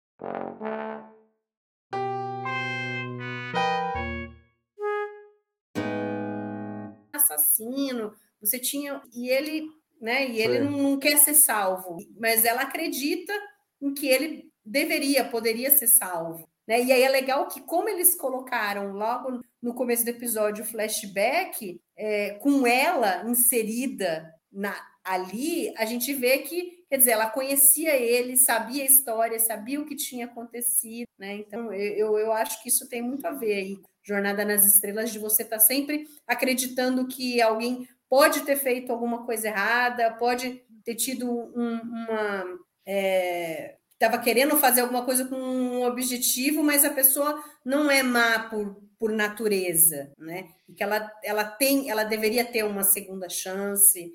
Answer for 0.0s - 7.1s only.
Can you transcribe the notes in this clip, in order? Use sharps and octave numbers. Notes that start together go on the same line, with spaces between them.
F#1
A3
B2 G4
C5 C6
B3
F3 A#4 B4 D#5 G5
D#2 A#2 C#5
G#4
A2 G#3 B3 D#4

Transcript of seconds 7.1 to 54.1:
assassino, você tinha. E ele, né, e ele não, não quer ser salvo. Mas ela acredita em que ele deveria, poderia ser salvo. Né? E aí é legal que, como eles colocaram logo no começo do episódio o flashback, é, com ela inserida na, ali, a gente vê que, quer dizer, ela conhecia ele, sabia a história, sabia o que tinha acontecido, né? Então, eu, eu, acho que isso tem muito a ver aí. Jornada nas Estrelas, de você estar sempre acreditando que alguém pode ter feito alguma coisa errada, pode ter tido um- uma. Estava querendo fazer alguma coisa com um objetivo, mas a pessoa não é má por, por natureza, né? E que ela, ela tem, ela deveria ter uma segunda chance.